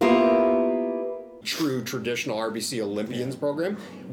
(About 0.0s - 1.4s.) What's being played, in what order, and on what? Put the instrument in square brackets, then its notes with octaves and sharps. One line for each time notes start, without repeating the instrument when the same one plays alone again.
[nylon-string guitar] A#3 B3 E4 F4 G4 A#4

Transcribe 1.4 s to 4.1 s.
true traditional RBC Olympians yeah. program.